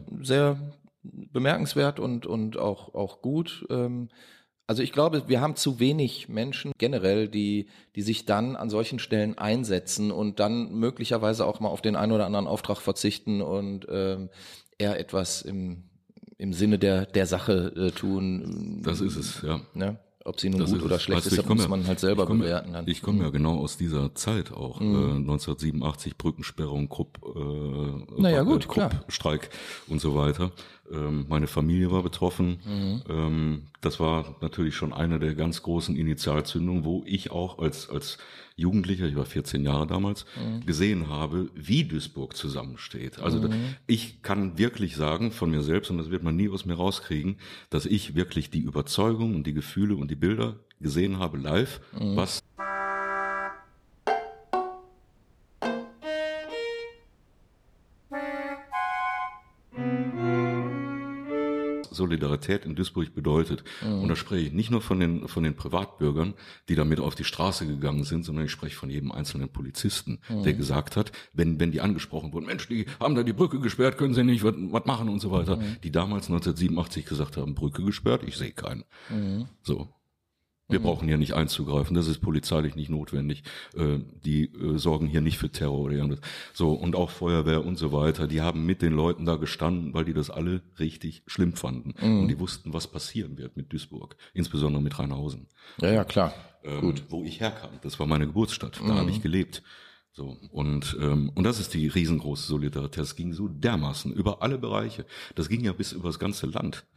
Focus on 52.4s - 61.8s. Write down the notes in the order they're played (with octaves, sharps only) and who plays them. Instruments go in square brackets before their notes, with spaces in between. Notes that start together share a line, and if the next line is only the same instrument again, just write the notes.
[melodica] G3 E4 G4
[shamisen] A4 F5 G5
F#4
E3 A#3 C5
[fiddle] D#4
A#4
[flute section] C#4 D4
F#5 G#5 C6
[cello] C3 B3
B2 F4
C#4
D4 A4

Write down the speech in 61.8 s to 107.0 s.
Solidarität in Duisburg bedeutet. Und da spreche ich nicht nur von den, von den Privatbürgern, die damit auf die Straße gegangen sind, sondern ich spreche von jedem einzelnen Polizisten, der gesagt hat, wenn, wenn die angesprochen wurden, Mensch, die haben da die Brücke gesperrt, können sie nicht was, was machen und so weiter, die damals 1987 gesagt haben, Brücke gesperrt, ich sehe keinen. So. Wir brauchen hier nicht einzugreifen, das ist polizeilich nicht notwendig. Äh, die äh, sorgen hier nicht für Terror oder irgendwas. So, und auch Feuerwehr und so weiter, die haben mit den Leuten da gestanden, weil die das alle richtig schlimm fanden. Und die wussten, was passieren wird mit Duisburg, insbesondere mit Rheinhausen. Ja, ja, klar. Ähm, wo ich herkam. Das war meine Geburtsstadt, da habe ich gelebt. So, und, ähm, und das ist die riesengroße Solidarität. Das ging so dermaßen über alle Bereiche. Das ging ja bis über das ganze Land.